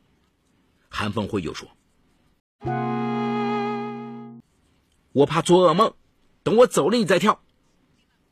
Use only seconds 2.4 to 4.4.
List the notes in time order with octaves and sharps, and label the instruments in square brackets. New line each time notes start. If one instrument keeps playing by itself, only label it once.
[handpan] C3 F4 F#5 [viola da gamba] A#3 [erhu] G#4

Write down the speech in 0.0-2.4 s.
韩凤慧又说。